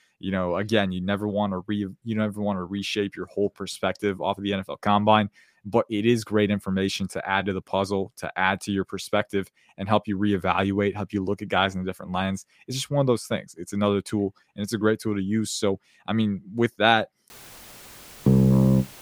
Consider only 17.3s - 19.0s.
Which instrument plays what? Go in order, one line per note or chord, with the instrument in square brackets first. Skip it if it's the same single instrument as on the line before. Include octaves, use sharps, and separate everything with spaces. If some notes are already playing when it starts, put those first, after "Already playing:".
[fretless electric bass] C2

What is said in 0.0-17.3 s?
you know, again, you never want to re you never want to reshape your whole perspective off of the NFL combine, but it is great information to add to the puzzle, to add to your perspective and help you reevaluate, help you look at guys in a different lens. It's just one of those things. It's another tool and it's a great tool to use. So, I mean, with that,